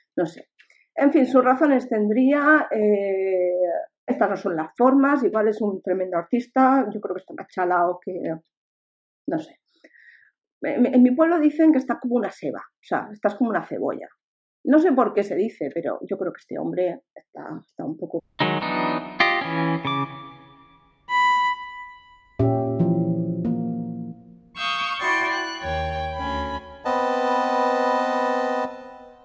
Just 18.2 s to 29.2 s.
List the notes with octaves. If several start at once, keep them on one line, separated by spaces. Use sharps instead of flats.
D#3 F#3 G#3 D#4
E3 F#3 B3 D4 D#4
F4 G4 D#5
E3 C#4
C#3 D6
B5
A#2 C#4 G4 E5
E3 F3
A#3
F5 C#6 D#6 E6 G6
E4 F#4 D5 G5 C6 C#6
F#6
D#2 C#5 G5
D2 C#4 B5
B3 C4 B4 D#5 A5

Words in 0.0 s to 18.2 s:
no sé. En fin, sus razones tendría. Eh, estas no son las formas. Igual es un tremendo artista. Yo creo que está más que. No sé. En, mi pueblo dicen que está como una seba. O sea, estás como una cebolla. No sé por qué se dice, pero yo creo que este hombre está, un poco